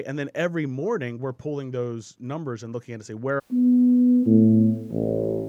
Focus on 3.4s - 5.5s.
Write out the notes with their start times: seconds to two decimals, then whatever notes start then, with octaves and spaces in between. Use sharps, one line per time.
3.53 B3
4.26 A2
4.91 A1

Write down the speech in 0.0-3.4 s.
And then every morning we're pulling those numbers and looking at it and say, where